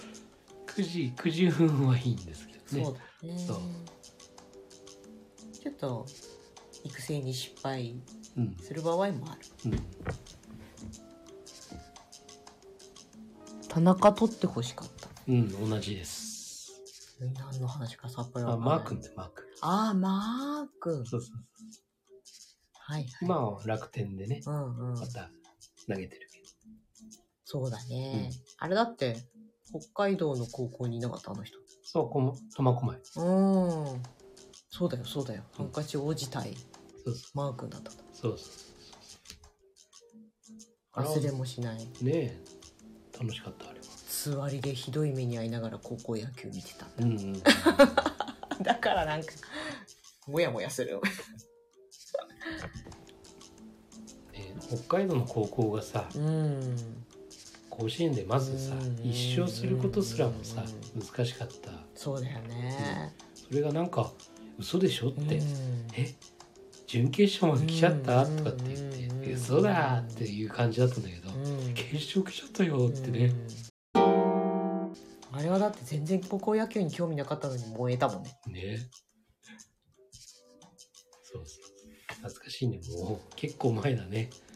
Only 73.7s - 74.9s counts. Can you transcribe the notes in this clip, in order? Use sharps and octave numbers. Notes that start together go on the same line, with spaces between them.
F#3 G3 E4 G4 A#4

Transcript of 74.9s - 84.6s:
うんあれはだって全然高校野球に興味なかったのに燃えたもんね。ね。そうそう。懐かしいね。もう結構前だね。